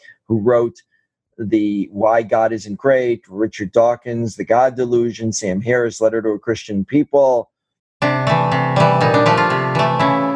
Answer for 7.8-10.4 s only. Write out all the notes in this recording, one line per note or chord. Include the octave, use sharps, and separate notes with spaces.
C3 D4
E3 A3
C3
E3 G3
A#2 D#4
D4
F3 A3 G4
F4
C3
E3 A3
C#3 E4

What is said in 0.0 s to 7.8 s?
who wrote the Why God Isn't Great, Richard Dawkins, The God Delusion, Sam Harris, Letter to a Christian People,